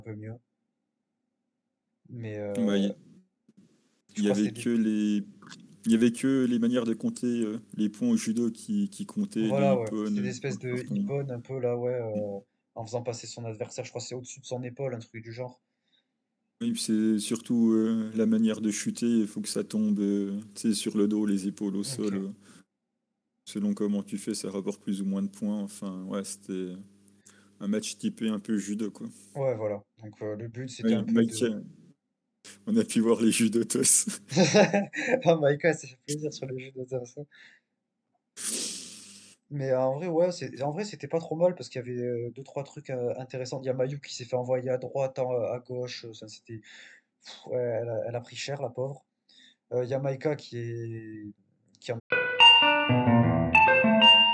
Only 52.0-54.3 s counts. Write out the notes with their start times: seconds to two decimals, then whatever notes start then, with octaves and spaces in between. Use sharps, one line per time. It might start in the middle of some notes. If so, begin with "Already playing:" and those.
52.12 B4
52.40 A#5
52.62 D4
52.89 B2
53.07 A#2
53.23 E2
53.55 A5
53.68 C5
53.84 A3
54.02 A#5